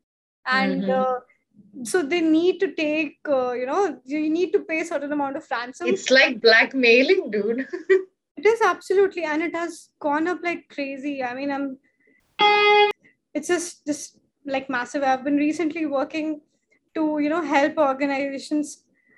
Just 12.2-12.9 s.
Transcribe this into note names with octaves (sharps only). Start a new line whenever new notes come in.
G#4